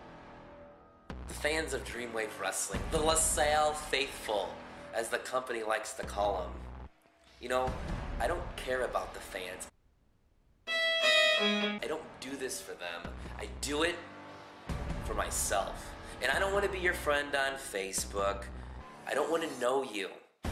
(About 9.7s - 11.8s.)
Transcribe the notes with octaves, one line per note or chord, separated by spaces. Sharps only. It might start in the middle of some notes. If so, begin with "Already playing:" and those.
E5
D#5 E5
G#3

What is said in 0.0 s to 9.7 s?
The fans of Dreamwave Wrestling, the LaSalle faithful, as the company likes to call them. You know, I don't care about the fans.